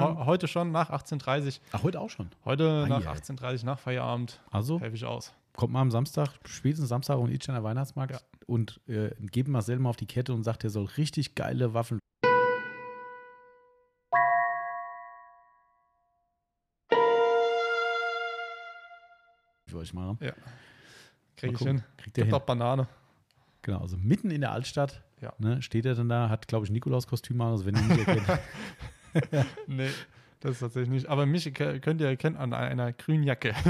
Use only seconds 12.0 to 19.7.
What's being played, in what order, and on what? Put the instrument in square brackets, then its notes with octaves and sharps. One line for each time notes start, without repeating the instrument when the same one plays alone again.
[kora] B4
[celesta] F5 B5 C#6 G#6 A#6 B6
[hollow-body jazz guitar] A#4 B5 [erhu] F5